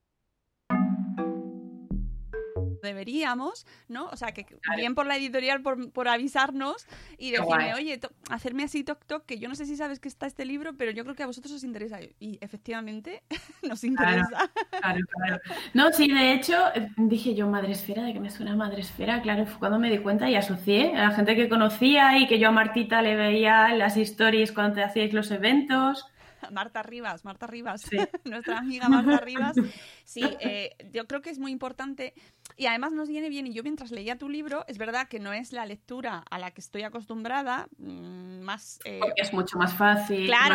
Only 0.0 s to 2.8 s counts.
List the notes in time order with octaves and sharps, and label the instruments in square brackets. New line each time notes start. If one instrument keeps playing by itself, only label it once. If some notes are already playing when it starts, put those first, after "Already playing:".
[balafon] F#3 G3 C4 [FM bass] B3
[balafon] E4 B4 G5
[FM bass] D#1
[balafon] A4
[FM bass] F#2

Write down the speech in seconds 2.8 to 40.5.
deberíamos, ¿no? O sea, que bien por la editorial por, por avisarnos y decirme, oye, hacerme así toc toc, que yo no sé si sabes que está este libro, pero yo creo que a vosotros os interesa. Y efectivamente nos interesa. Claro, claro, No, sí, de hecho, dije yo, madre esfera, de que me suena madre esfera, claro, fue cuando me di cuenta y asocié a la gente que conocía y que yo a Martita le veía las historias cuando te hacíais los eventos. Marta Rivas, Marta Rivas, nuestra amiga Marta Rivas. Sí, eh, yo creo que es muy importante y además nos viene bien. Y yo mientras leía tu libro, es verdad que no es la lectura a la que estoy acostumbrada, mm, más... Eh, porque es mucho más fácil, claro,